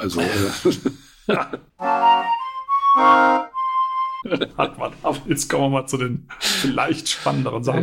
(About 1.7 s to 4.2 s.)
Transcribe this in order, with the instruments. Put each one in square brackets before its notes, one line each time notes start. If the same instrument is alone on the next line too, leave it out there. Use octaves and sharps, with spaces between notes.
[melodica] F#3 A#3 C#4 F#4 [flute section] A5
[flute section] A#5
A#5
C6
C#6
[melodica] C4 D#4 A#4 F5
[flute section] C6